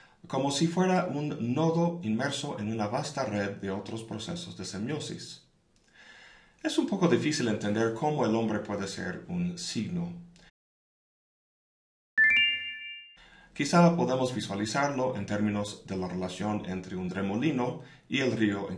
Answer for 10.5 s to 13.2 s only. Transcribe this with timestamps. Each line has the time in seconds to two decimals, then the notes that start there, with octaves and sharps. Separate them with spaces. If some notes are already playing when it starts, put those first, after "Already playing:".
12.18 A6
12.24 C7
12.30 D7
12.37 F7